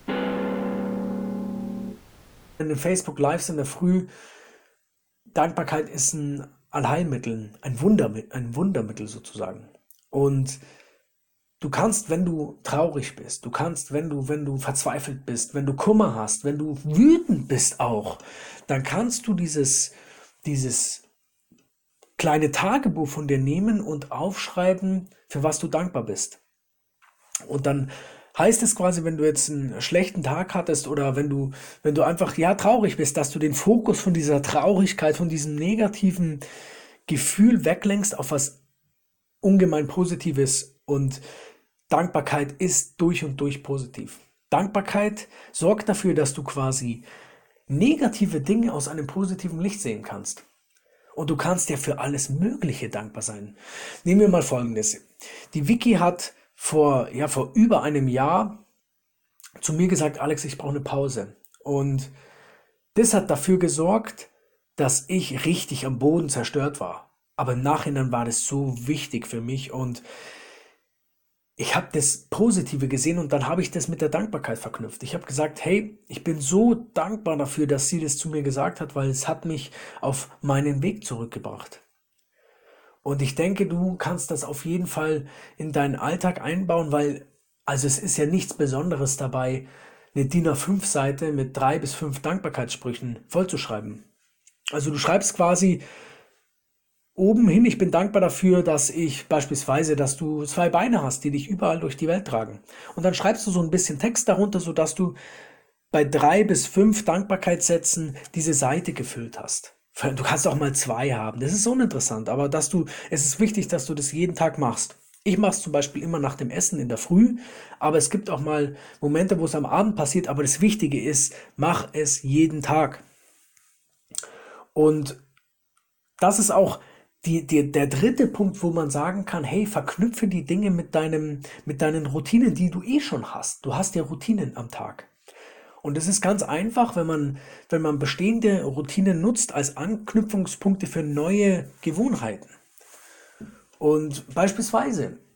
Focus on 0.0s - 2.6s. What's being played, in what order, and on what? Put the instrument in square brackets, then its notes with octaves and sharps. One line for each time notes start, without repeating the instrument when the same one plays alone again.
[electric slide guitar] A#2 G3 C4 G#4 B4 C#5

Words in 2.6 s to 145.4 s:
in den Facebook Lives in der Früh, Dankbarkeit ist ein Allheilmittel, ein, Wundermittel, ein Wundermittel sozusagen. Und du kannst, wenn du traurig bist, du kannst, wenn du, wenn du verzweifelt bist, wenn du Kummer hast, wenn du wütend bist auch, dann kannst du dieses, dieses kleine Tagebuch von dir nehmen und aufschreiben, für was du dankbar bist. Und dann heißt es quasi, wenn du jetzt einen schlechten Tag hattest oder wenn du, wenn du einfach, ja, traurig bist, dass du den Fokus von dieser Traurigkeit, von diesem negativen Gefühl weglenkst auf was ungemein Positives und Dankbarkeit ist durch und durch positiv. Dankbarkeit sorgt dafür, dass du quasi negative Dinge aus einem positiven Licht sehen kannst. Und du kannst ja für alles Mögliche dankbar sein. Nehmen wir mal Folgendes. Die Wiki hat vor, ja, vor über einem Jahr zu mir gesagt, Alex, ich brauche eine Pause. Und das hat dafür gesorgt, dass ich richtig am Boden zerstört war. Aber im Nachhinein war das so wichtig für mich und ich habe das Positive gesehen und dann habe ich das mit der Dankbarkeit verknüpft. Ich habe gesagt, hey, ich bin so dankbar dafür, dass sie das zu mir gesagt hat, weil es hat mich auf meinen Weg zurückgebracht. Und ich denke, du kannst das auf jeden Fall in deinen Alltag einbauen, weil Also es ist ja nichts Besonderes dabei, eine DIN A5-Seite mit drei bis fünf Dankbarkeitssprüchen vollzuschreiben. Also du schreibst quasi oben hin, ich bin dankbar dafür, dass ich beispielsweise, dass du zwei Beine hast, die dich überall durch die Welt tragen. Und dann schreibst du so ein bisschen Text darunter, sodass du bei drei bis fünf Dankbarkeitssätzen diese Seite gefüllt hast. Du kannst auch mal zwei haben. Das ist uninteressant, aber dass du, es ist wichtig, dass du das jeden Tag machst. Ich mache es zum Beispiel immer nach dem Essen in der Früh, aber es gibt auch mal Momente, wo es am Abend passiert. Aber das Wichtige ist, mach es jeden Tag. Und das ist auch die, die, der dritte Punkt, wo man sagen kann, hey, verknüpfe die Dinge mit deinem, mit deinen Routinen, die du eh schon hast. Du hast ja Routinen am Tag. Und es ist ganz einfach, wenn man, wenn man bestehende Routinen nutzt als Anknüpfungspunkte für neue Gewohnheiten. Und beispielsweise,